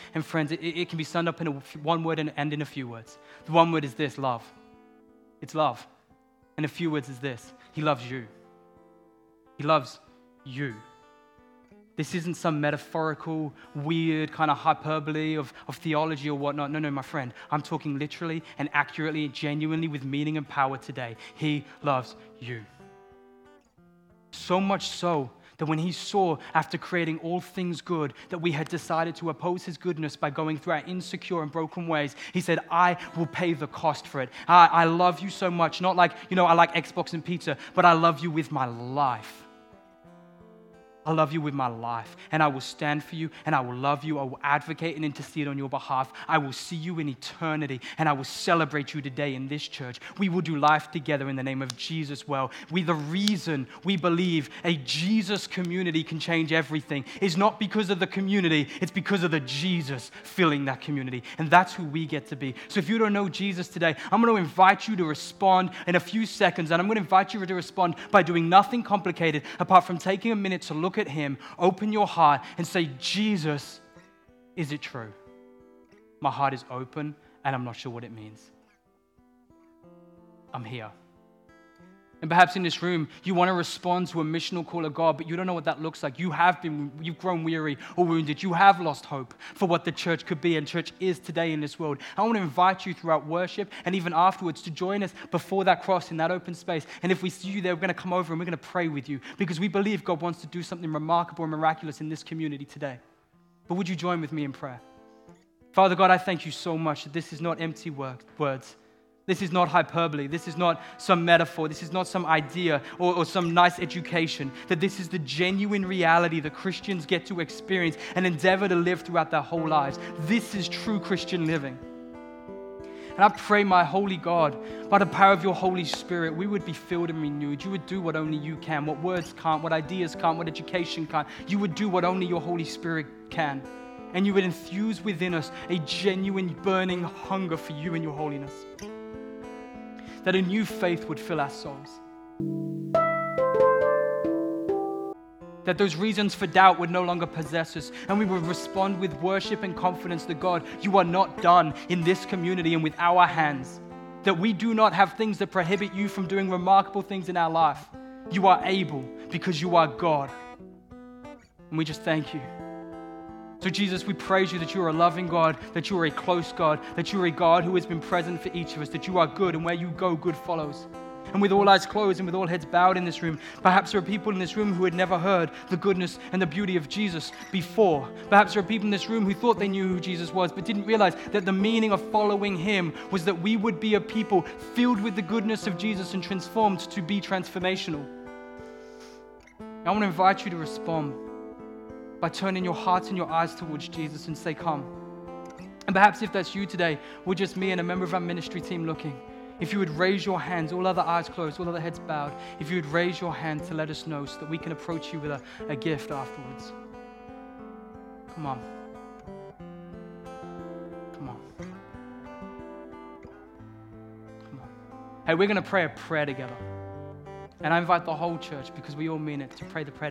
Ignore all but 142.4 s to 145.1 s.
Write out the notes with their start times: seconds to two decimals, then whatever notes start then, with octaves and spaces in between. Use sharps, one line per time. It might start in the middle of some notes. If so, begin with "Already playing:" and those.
Already playing: D3 G3 E4
142.95 E5
143.38 C5
143.54 A4
143.60 C5
143.81 D5
144.25 E4
144.69 G4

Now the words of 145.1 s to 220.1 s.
That those reasons for doubt would no longer possess us, and we would respond with worship and confidence that God, you are not done in this community and with our hands. That we do not have things that prohibit you from doing remarkable things in our life. You are able because you are God. And we just thank you. So, Jesus, we praise you that you are a loving God, that you are a close God, that you are a God who has been present for each of us, that you are good, and where you go, good follows and with all eyes closed and with all heads bowed in this room, perhaps there are people in this room who had never heard the goodness and the beauty of Jesus before. Perhaps there are people in this room who thought they knew who Jesus was, but didn't realize that the meaning of following him was that we would be a people filled with the goodness of Jesus and transformed to be transformational. I want to invite you to respond by turning your hearts and your eyes towards Jesus and say, Come. And perhaps if that's you today, we're just me and a member of our ministry team looking. If you would raise your hands, all other eyes closed, all other heads bowed, if you would raise your hand to let us know so that we can approach you with a, a gift afterwards. Come on. Come on. Come on. Hey, we're going to pray a prayer together. And I invite the whole church, because we all mean it, to pray the prayer